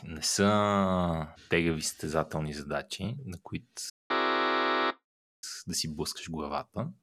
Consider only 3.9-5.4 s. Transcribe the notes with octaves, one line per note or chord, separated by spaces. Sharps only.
C4 E4 F#4 G#4 A#4 D5